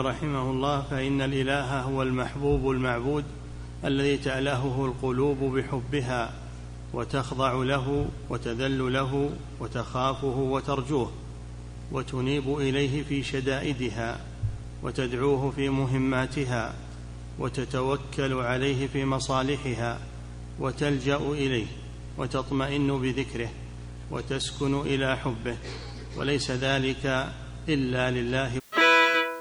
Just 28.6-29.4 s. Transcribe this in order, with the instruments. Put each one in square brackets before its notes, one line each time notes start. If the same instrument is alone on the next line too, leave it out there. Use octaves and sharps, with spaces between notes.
[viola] E4 B4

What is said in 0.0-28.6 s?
رحمه الله فإن الإله هو المحبوب المعبود الذي تألهه القلوب بحبها وتخضع له وتذل له وتخافه وترجوه وتنيب إليه في شدائدها وتدعوه في مهماتها وتتوكل عليه في مصالحها وتلجأ إليه وتطمئن بذكره وتسكن إلى حبه وليس ذلك إلا لله